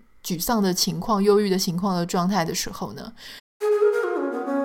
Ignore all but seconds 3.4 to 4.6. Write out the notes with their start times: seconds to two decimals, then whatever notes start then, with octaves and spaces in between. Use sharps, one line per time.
3.61 G#4
3.72 G#4
3.82 A#4
3.93 A#4
4.03 F4
4.17 C#4
4.31 B3
4.46 C#4